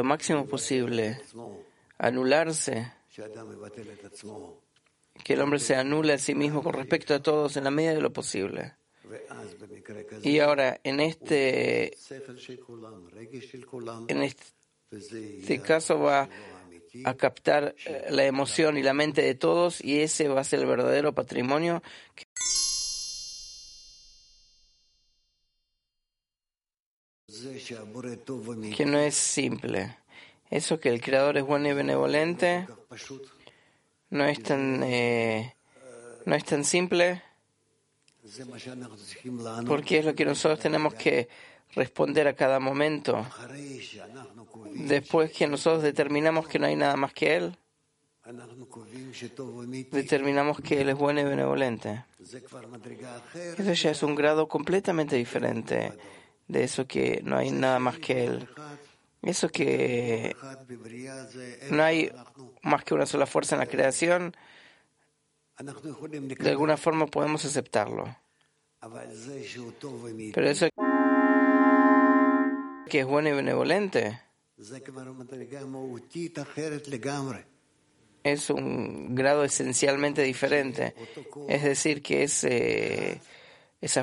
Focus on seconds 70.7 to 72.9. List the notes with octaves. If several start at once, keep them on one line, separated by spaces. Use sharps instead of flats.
G#3 C4 C#4 F4